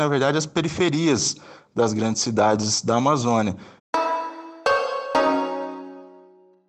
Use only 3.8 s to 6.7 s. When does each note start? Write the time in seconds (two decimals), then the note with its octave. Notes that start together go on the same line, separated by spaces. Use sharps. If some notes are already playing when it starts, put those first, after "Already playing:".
3.94 E4
4.66 C5 C#5
5.15 F#3 C#4 D#4